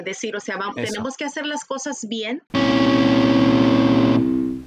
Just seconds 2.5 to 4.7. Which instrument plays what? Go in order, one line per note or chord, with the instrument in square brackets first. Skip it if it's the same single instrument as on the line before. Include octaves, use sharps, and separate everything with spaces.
[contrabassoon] C2 [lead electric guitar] A#2 C#4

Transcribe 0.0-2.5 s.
decir, o sea, vamos, tenemos que hacer las cosas bien,